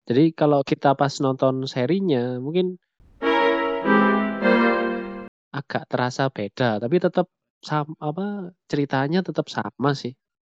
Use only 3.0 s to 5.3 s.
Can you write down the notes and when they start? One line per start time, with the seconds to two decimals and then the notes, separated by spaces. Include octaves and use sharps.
3.21 C#4 E4 A#4
3.82 E3 G#3 C4 G4
4.40 G3 A#3 F4 C5